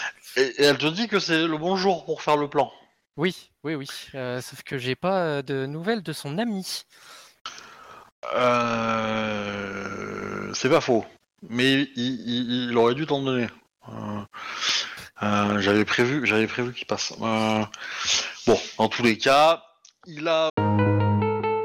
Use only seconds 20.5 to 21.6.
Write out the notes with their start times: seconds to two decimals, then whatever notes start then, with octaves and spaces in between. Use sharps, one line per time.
20.57 G#2 A#4
20.79 B4
20.86 G#2
21.00 A#4
21.22 A4
21.43 A4